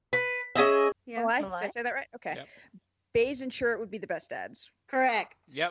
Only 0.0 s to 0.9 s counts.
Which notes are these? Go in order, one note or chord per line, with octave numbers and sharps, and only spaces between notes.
B4
C#4 G#4 D#5 E5